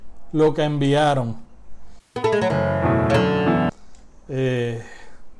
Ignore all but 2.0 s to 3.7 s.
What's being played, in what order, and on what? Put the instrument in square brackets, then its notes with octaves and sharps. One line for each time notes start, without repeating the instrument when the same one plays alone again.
[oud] B3
A3
G#3
F#3
[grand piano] F#1 [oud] E3
[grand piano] E2 B2 A3 E4
[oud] C#3
[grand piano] F#2 [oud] D3
[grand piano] E3 B3 E4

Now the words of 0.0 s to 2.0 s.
lo que enviaron.